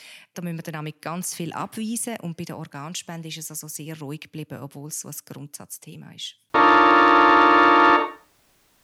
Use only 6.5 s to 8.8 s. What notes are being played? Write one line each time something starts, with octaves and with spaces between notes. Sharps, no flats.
D4 D#4 F4 A4 A#4 C#5